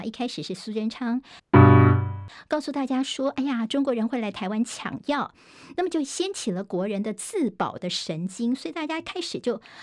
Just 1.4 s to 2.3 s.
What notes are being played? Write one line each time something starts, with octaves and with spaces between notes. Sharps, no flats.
G2 B2